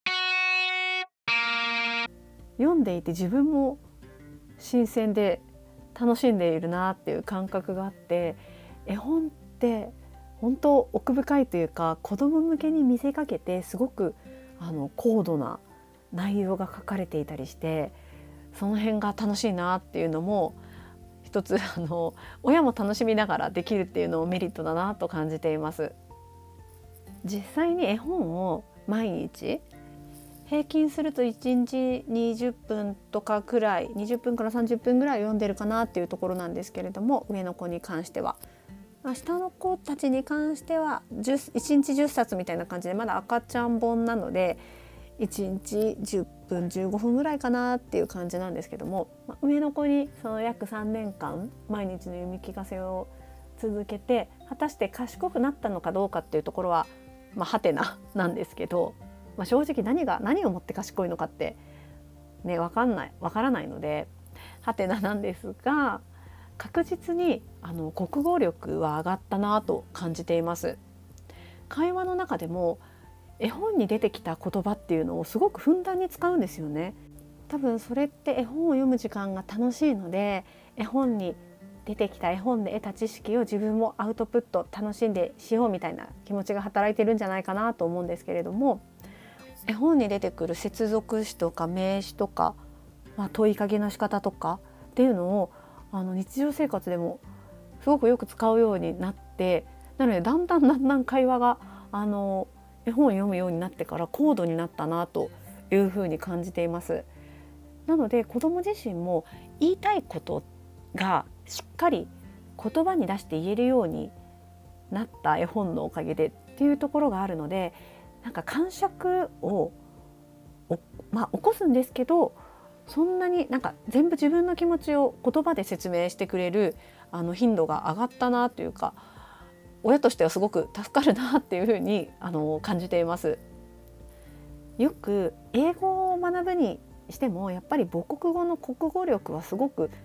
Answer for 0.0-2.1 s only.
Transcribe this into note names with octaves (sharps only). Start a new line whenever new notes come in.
F#4
A#3